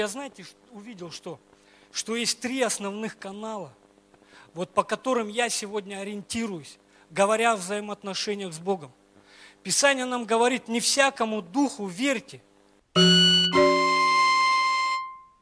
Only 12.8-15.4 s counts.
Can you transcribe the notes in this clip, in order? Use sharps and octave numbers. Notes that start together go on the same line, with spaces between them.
F3 F#4 F#6
C#4 F#4 D5 C6